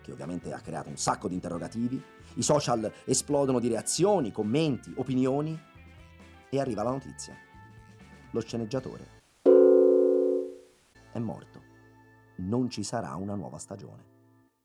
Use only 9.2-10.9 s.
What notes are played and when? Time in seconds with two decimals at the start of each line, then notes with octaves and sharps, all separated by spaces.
9.46 C#4 F#4 A4 B4 C5